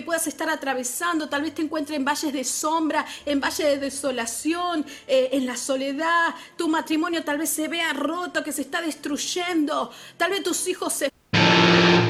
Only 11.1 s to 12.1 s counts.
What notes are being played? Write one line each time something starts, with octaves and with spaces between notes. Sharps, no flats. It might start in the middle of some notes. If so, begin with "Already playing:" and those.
A2 F3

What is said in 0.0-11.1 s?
puedas estar atravesando. Tal vez te encuentres en valles de sombra, en valles de desolación, eh, en la soledad. Tu matrimonio tal vez se vea roto, que se está destruyendo. Tal vez tus hijos se